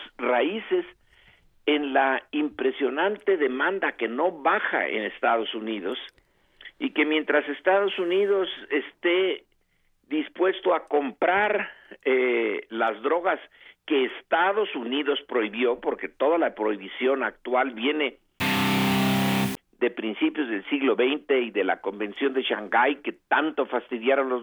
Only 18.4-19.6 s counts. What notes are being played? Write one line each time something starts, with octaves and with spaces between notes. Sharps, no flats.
G2 C3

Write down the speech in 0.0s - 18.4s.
raíces en la impresionante demanda que no baja en Estados Unidos y que mientras Estados Unidos esté dispuesto a comprar eh, las drogas que Estados Unidos prohibió, porque toda la prohibición actual viene